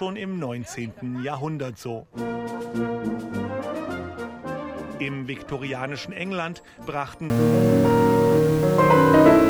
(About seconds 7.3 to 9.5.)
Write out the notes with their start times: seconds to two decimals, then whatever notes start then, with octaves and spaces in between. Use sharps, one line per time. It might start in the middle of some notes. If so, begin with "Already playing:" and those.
Already playing: A#2
7.38 D#3
7.53 F#3
7.70 F#2
7.85 F#3 A#4 A#5
8.01 F#2
8.16 D#3
8.32 D#3
8.47 D#3
8.62 F#3
8.78 D#3 C5 C6
8.90 B4 B5
8.94 F#2
9.10 F#2 D#4 D#5
9.25 A3 E4 E5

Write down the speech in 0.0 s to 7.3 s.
schon im 19. Jahrhundert so. Im viktorianischen England brachten